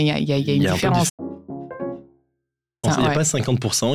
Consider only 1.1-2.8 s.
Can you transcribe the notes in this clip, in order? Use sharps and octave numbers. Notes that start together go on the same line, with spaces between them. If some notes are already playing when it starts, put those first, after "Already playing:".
F2 E3 G3 C#4
C#2 C#3 F3
C5
C#2 C3 F3 C#4 C#5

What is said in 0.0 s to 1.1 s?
il y a- il y a- il y a une un différence.